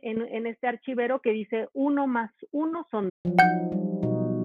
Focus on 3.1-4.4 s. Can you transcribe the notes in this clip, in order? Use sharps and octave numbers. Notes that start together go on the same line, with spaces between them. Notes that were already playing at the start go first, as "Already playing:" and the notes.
F3 F#3
F3 D#4 F#5 G6
G3
B2 D#4 F#4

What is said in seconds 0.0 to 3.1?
en, este archivero que dice 1 más 1 son